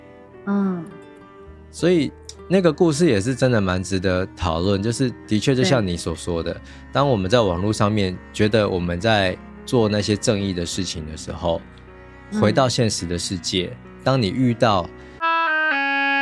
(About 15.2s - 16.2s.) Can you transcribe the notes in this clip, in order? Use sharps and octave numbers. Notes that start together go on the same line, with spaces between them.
E4
D#4
C#4